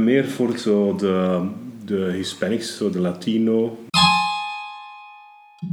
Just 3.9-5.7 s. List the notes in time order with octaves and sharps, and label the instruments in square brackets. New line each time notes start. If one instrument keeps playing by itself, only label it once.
[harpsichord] G#5 A5 C6 D#6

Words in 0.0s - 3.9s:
meer voor zo de, de Hispanics, zo de Latino